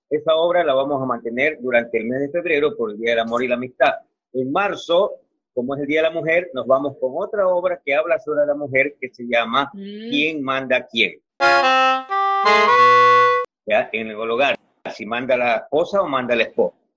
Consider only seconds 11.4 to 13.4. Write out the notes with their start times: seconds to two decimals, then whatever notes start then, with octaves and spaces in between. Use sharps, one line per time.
11.41 C#4 F4
11.62 C4
12.11 G4
12.45 G#3 A3 C6
12.67 B4 C#6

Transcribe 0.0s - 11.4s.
Esa obra la vamos a mantener durante el mes de febrero por el Día del Amor y la Amistad. En marzo como es el Día de la Mujer, nos vamos con otra obra que habla sobre la mujer que se llama mm. ¿Quién manda a quién?